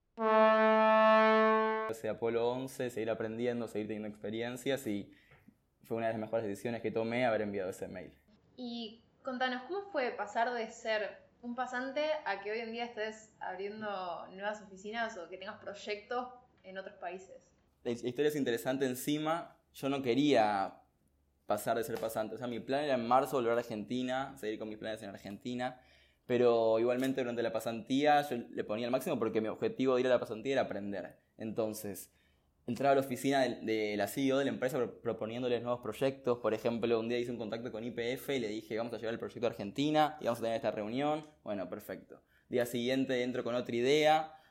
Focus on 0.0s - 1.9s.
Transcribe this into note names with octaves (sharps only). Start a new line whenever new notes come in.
A3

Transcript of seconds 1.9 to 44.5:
ese Apolo 11, seguir aprendiendo, seguir teniendo experiencias y fue una de las mejores decisiones que tomé haber enviado ese mail. Y contanos, ¿cómo fue pasar de ser un pasante a que hoy en día estés abriendo nuevas oficinas o que tengas proyectos en otros países? La historia es interesante encima. Yo no quería pasar de ser pasante. O sea, mi plan era en marzo volver a Argentina, seguir con mis planes en Argentina. Pero igualmente durante la pasantía yo le ponía el máximo porque mi objetivo de ir a la pasantía era aprender. Entonces, entraba a la oficina de, la CEO de la empresa proponiéndoles nuevos proyectos. Por ejemplo, un día hice un contacto con IPF y le dije, vamos a llevar el proyecto a Argentina y vamos a tener esta reunión. Bueno, perfecto. Día siguiente entro con otra idea.